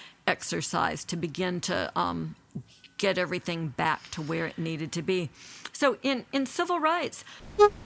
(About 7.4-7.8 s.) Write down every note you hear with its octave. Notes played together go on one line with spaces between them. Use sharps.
G#4